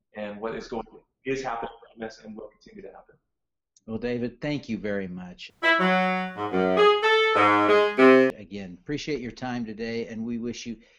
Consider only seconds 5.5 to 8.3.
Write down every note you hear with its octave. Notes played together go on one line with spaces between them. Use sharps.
E4
F#3
G#2
F#2
G#4
A4
G#2
G#3
C3